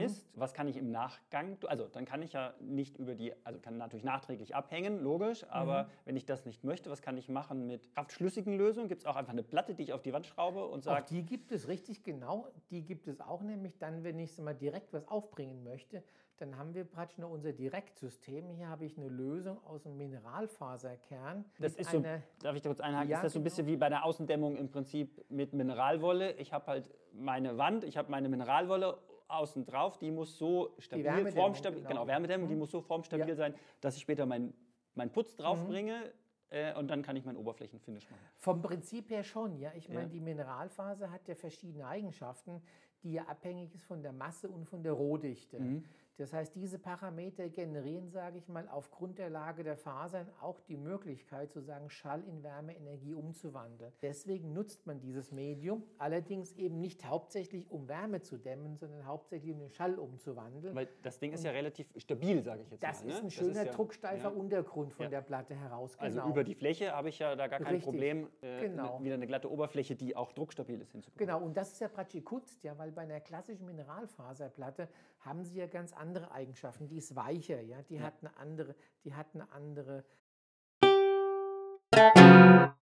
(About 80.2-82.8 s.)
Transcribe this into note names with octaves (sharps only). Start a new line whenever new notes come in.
G4
A3 A#3
C#3 F3 F#3 B3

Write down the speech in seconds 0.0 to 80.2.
ist. Was kann ich im Nachgang, also dann kann ich ja nicht über die, also kann natürlich nachträglich abhängen, logisch, aber Mhm. wenn ich das nicht möchte, was kann ich machen mit kraftschlüssigen Lösungen? Gibt es auch einfach eine Platte, die ich auf die Wand schraube und Auch sage, die gibt es richtig genau. Die gibt es auch nämlich dann, wenn ich mal, direkt was aufbringen möchte. Dann haben wir praktisch noch unser Direktsystem. Hier habe ich eine Lösung aus dem Mineralfaserkern. das ist so, darf ich da kurz einhaken, Ja, ist das so ein genau. bisschen wie bei der Außendämmung im Prinzip mit Mineralwolle. Ich habe halt meine Wand, ich habe meine Mineralwolle außen drauf, die muss so stabil, formstabil, genau. genau, Wärmedämmung, die muss so formstabil Ja. Mhm. sein, dass ich später meinen mein Putz draufbringe äh, und dann kann ich meinen Oberflächenfinish machen. Vom Prinzip her schon, ja. Ich meine, Ja. die Mineralfaser hat ja verschiedene Eigenschaften, die ja abhängig ist von der Masse und von der Rohdichte. Mhm. Das heißt, diese Parameter generieren, sage ich mal, aufgrund der Lage der Fasern auch die Möglichkeit, sozusagen Schall in Wärmeenergie umzuwandeln. Deswegen nutzt man dieses Medium, allerdings eben nicht hauptsächlich, um Wärme zu dämmen, sondern hauptsächlich, um den Schall umzuwandeln. Weil das Ding ist ja relativ stabil, sage ich jetzt das mal. ist ne? ein schöner, ja- drucksteifer ja. Untergrund von Ja. der Platte heraus. Also Genau. über die Fläche habe ich ja da gar kein Richtig. Problem, äh, Genau. wieder eine glatte Oberfläche, die auch druckstabil ist, hinzubekommen. Genau, und das ist ja praktisch Kunst, ja, weil bei einer klassischen Mineralfaserplatte haben sie ja ganz andere Eigenschaften. Die ist weicher, ja, die hat eine andere, die hat eine andere,